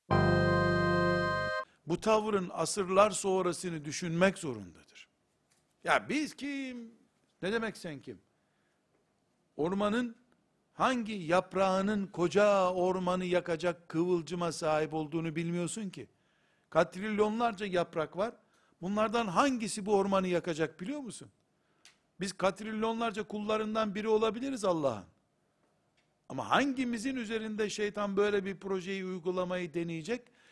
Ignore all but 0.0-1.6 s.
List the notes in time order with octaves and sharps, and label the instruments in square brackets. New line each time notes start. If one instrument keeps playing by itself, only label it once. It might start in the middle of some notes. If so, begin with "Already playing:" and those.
[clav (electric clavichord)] G1 G5 [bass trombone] F3 [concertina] C5 D#5 C6